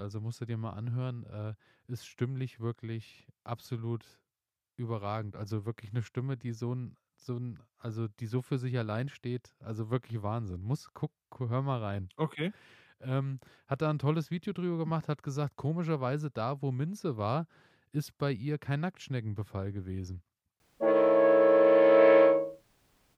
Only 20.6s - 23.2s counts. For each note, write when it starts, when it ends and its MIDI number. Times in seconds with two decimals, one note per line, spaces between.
20.83 22.53 51
20.83 22.53 57
20.83 22.53 64
20.83 22.53 69
20.83 22.53 73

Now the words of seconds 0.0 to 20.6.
Also musst du dir mal anhören. Äh, ist stimmlich wirklich absolut überragend. Also wirklich eine Stimme, die so ein, so ein, also die so für sich allein steht. Also wirklich Wahnsinn. Muss, guck, gu- hör mal rein. Okay. Ähm, hat da ein tolles Video drüber gemacht, hat gesagt, komischerweise da, wo Minze war, ist bei ihr kein Nacktschneckenbefall gewesen.